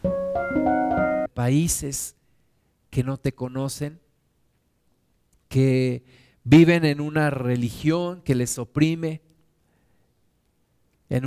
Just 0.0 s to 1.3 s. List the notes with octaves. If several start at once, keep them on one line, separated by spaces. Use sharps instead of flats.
F#3 C#5
F5
C4 D#4
F#5
F5
F#3 D#5